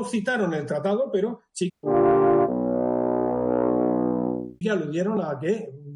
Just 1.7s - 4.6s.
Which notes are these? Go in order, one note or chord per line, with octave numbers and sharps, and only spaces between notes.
A#2 D3 F4 G4
B1